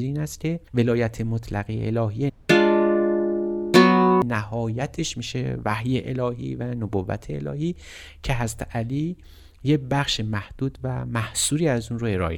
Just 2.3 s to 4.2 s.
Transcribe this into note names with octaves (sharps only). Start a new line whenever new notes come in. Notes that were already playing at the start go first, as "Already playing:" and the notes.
G#3 D4 F4
F#3 B3 F#4